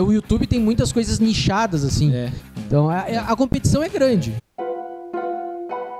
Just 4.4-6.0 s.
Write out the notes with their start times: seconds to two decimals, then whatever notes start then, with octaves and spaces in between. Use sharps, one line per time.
4.58 F4 B4 F#5
5.13 F4 B4 F#5
5.69 B4 F#5 B5